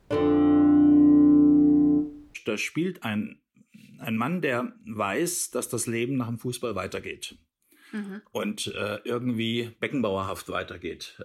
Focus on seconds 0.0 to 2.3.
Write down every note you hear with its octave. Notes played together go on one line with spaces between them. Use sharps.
F2 D3 D4